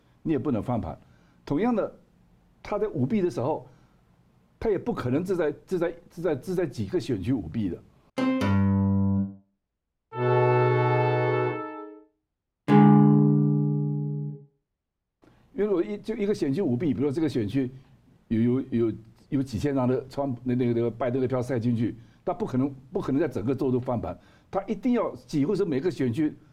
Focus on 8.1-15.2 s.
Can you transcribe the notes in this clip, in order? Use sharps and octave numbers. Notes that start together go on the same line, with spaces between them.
C4
G2
B2 D#4 G#4 A4
D3 G#3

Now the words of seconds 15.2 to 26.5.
因为我一就一个选区舞弊，比如说这个选区有有有有几千张的川那那个那个拜登的票塞进去，他不可能不可能在整个州都翻盘，他一定要几乎是每个选区。